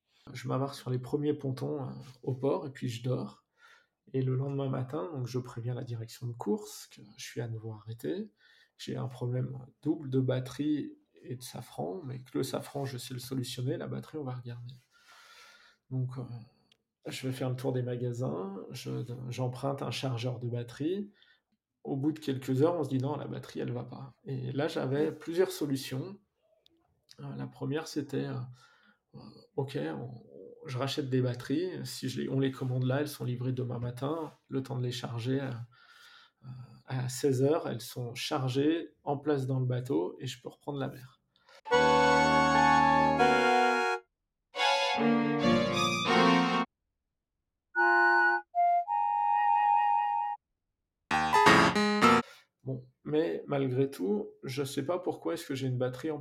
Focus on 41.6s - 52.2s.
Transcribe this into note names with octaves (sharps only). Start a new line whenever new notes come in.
D#2 C#4 B4 C#5 F#5 A5 C#6
G#5 A5
B3 F#4 A#4 F5 G#5
B4 C#5 F5 F#5 G#5 A5
D3 A#3
G1 A#2 F3 C#5 D5
D6 D#6
F3 A3 A#3 C4 F#4 A#4
F4 G#5 A#5 F#6
F5
G#5 A#5
D#2 G5
G#4 A5 B5
C2 F2 A2 C#3 F3 A#6
G#3
F2 B2 A#3 E6